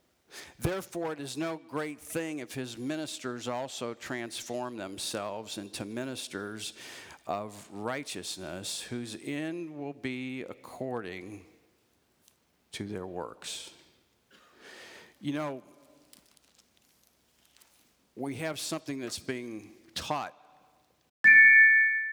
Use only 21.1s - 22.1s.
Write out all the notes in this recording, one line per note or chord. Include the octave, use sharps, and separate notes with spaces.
A6 C#7 D7